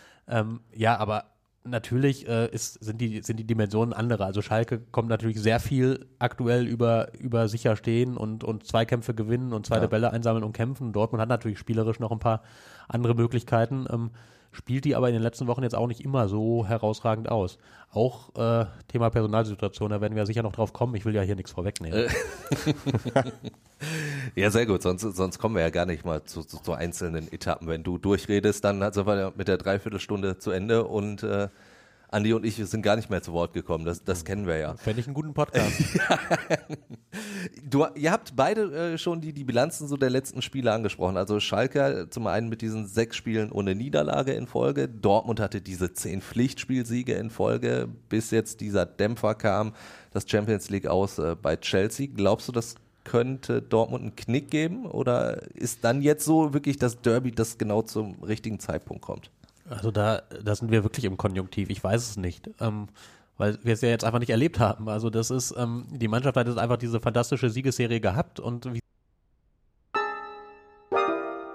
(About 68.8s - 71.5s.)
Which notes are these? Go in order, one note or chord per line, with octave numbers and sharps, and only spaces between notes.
G#4 A5 E6
G4 A#4 D5 F5 D#6
E4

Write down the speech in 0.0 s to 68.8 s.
Ähm, ja, aber natürlich äh, ist, sind, die, sind die Dimensionen andere. Also Schalke kommt natürlich sehr viel aktuell über, über sicher stehen und, und Zweikämpfe gewinnen und zweite ja. Bälle einsammeln und kämpfen. Dortmund hat natürlich spielerisch noch ein paar andere Möglichkeiten. Ähm, spielt die aber in den letzten Wochen jetzt auch nicht immer so herausragend aus. Auch äh, Thema Personalsituation, da werden wir sicher noch drauf kommen. Ich will ja hier nichts vorwegnehmen. ja, sehr gut. Sonst, sonst kommen wir ja gar nicht mal zu, zu, zu einzelnen Etappen. Wenn du durchredest, dann sind wir mit der Dreiviertelstunde zu Ende und äh, Andi und ich sind gar nicht mehr zu Wort gekommen, das, das kennen wir ja. Fände ich einen guten Podcast. Du, ihr habt beide äh, schon die, die Bilanzen so der letzten Spiele angesprochen. Also Schalke zum einen mit diesen sechs Spielen ohne Niederlage in Folge. Dortmund hatte diese zehn Pflichtspielsiege in Folge, bis jetzt dieser Dämpfer kam, das Champions League aus äh, bei Chelsea. Glaubst du, das könnte Dortmund einen Knick geben? Oder ist dann jetzt so wirklich das Derby, das genau zum richtigen Zeitpunkt kommt? Also da, da sind wir wirklich im Konjunktiv. Ich weiß es nicht. Ähm, weil wir es ja jetzt einfach nicht erlebt haben. Also das ist, ähm, die Mannschaft hat jetzt einfach diese fantastische Siegesserie gehabt und wie